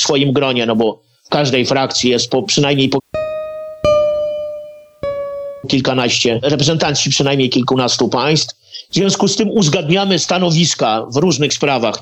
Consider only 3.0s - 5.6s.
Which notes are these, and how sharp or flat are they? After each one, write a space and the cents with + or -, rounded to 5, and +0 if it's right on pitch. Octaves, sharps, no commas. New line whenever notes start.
D#5 +0
D5 +35
C#5 +30